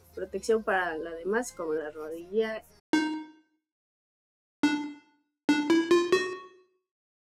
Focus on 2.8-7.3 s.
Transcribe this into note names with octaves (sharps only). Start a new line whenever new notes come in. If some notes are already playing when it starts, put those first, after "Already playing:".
D#4
D4
D4
E4
F4
F#4